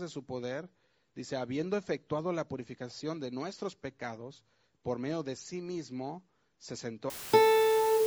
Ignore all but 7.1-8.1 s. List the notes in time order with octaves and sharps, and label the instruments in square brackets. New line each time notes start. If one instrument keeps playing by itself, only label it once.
[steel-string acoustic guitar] A4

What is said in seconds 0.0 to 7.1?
de su poder, dice, habiendo efectuado la purificación de nuestros pecados, por medio de sí mismo, se sentó